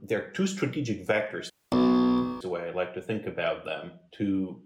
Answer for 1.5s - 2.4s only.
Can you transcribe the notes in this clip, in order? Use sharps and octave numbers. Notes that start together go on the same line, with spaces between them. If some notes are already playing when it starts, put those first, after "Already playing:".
B1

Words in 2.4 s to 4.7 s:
the way I like to think about them, to